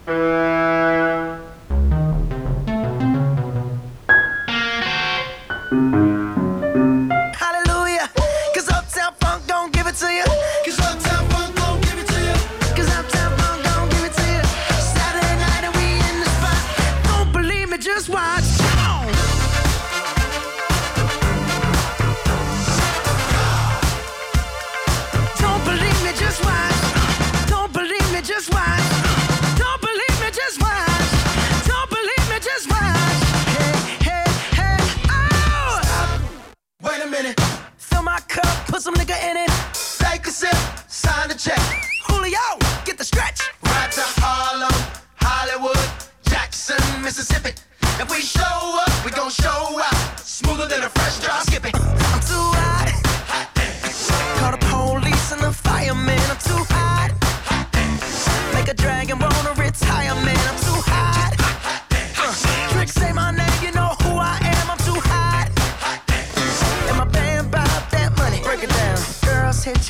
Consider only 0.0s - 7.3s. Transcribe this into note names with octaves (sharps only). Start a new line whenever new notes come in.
E3
C#2
D#3
D#1
C3
F#1
A3
B2
C4
C#3
B2
B2
G#6
A#3
F#4 C5
F#6
C3
G#2
F#2
D5
C3
F5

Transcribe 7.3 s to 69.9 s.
hallelujah. Cause Uptown Funk don't give it to you. Cause Uptown Funk don't give it to you. Cause Uptown Funk don't give it to you. Saturday night and we in the spot. Don't believe me, just watch. Don't believe me, just watch. Don't believe me, just watch. My cup, put some nigga in it. Take a sip, sign the check. Julio, get the stretch. Right to Harlem, Hollywood, Jackson, Mississippi. If we show up, we gon' show out. Hit